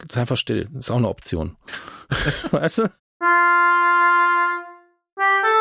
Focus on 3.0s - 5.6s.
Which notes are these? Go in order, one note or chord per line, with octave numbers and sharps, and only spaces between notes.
F4
G4
A4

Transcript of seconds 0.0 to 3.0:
Sei einfach still. Das ist auch eine Option. weißt du?